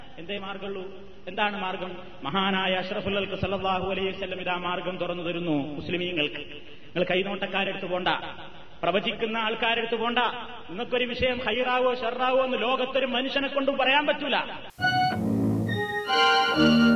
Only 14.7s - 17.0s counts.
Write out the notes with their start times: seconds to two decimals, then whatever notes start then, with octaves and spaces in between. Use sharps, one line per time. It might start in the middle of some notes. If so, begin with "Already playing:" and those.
14.81 F#5 F#6
15.17 A1 F#2
15.71 G#4 A#6
16.09 A#4 G5 C6 F6 F#6
16.55 D#2 D#3 D5 F6 F#6